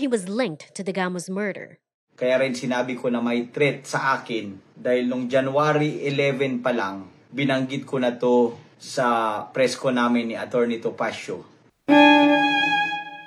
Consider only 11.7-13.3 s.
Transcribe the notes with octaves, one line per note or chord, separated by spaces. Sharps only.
D4 G#5
G#5